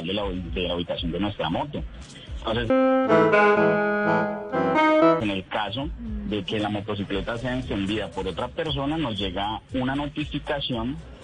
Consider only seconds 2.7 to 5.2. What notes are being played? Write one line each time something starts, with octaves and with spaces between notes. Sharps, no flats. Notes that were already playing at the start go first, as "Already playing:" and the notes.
Already playing: C4
G#2 E3 A3
G#3
A2 E3 G#3
A2 E3
F#2 E3 C4
D#4
E3 E4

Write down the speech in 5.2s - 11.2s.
en el caso de que la motocicleta sea encendida por otra persona, nos llega una notificación